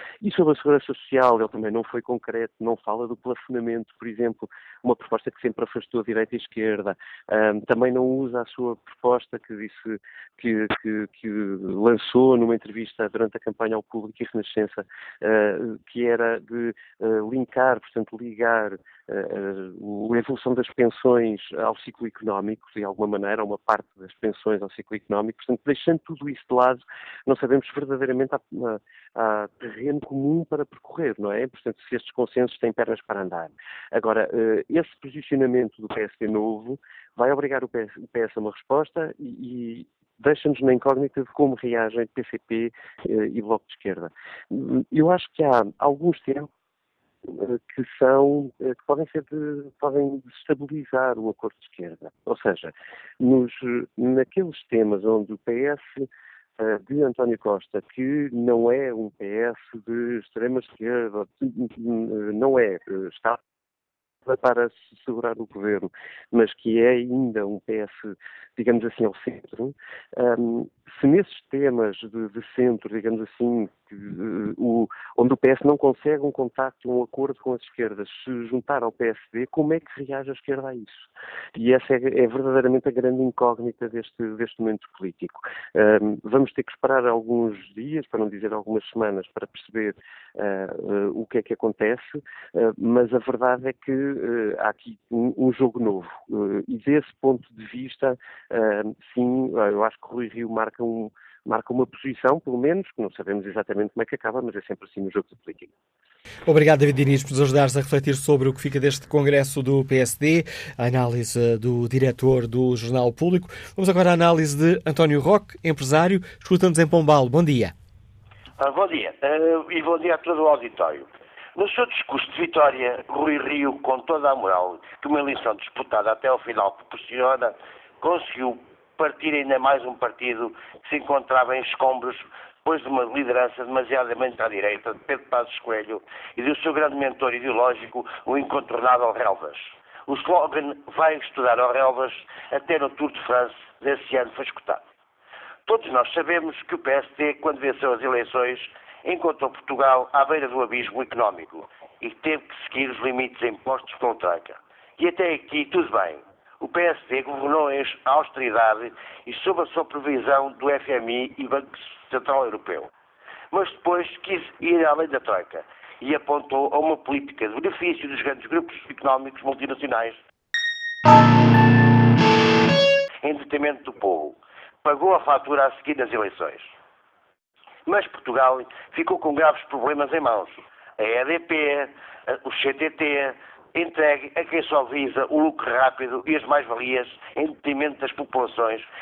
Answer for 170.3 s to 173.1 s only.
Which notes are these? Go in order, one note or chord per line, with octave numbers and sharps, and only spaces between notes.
A#6
A#2 D3 D#4 A4
A5
E3 A#3 A4
C#5